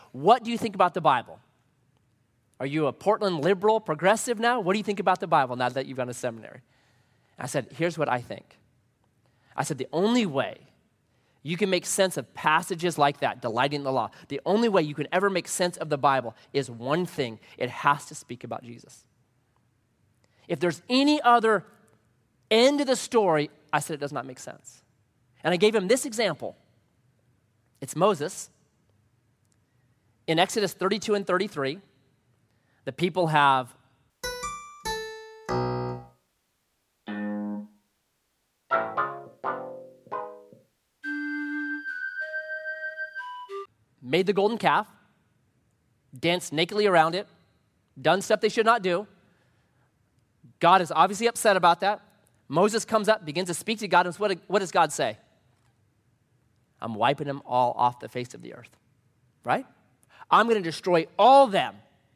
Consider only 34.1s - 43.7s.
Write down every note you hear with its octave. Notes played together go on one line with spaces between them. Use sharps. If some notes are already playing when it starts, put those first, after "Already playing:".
B4
D6
A4
B1
G#2
F#2 A2 E3 A#4 E5 A#5
C#3 G#3 F4 D5
C3 F3 B3 D4
G#3 D#4 B4
D4 G6
F#6
D#5
B5
G4